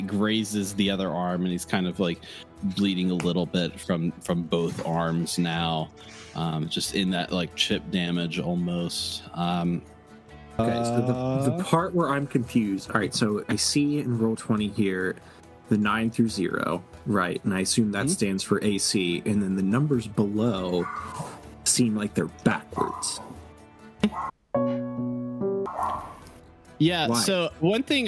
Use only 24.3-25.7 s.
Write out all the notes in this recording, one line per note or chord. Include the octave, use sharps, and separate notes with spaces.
B2 C#5
B2
G3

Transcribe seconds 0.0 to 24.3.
grazes the other arm, and he's kind of like bleeding a little bit from from both arms now, um, just in that like chip damage almost. Um, Okay, so the, the uh, part where I'm confused. All right, so I see in roll twenty here the nine through zero, right? And I assume that Mhm. stands for AC, and then the numbers below seem like they're backwards.